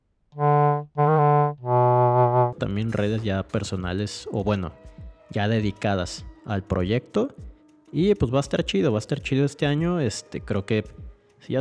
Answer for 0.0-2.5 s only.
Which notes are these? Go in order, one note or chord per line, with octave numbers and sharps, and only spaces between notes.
D3
D3
D#3
D3
B2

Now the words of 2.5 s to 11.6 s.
también redes ya personales o bueno, ya dedicadas al proyecto. Y pues va a estar chido, va a estar chido este año. Este, creo que si ya